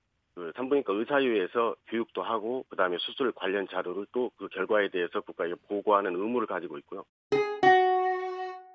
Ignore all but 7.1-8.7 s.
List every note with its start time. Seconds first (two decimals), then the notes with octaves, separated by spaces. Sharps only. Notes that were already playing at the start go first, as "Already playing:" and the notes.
7.32 G#4
7.63 F#4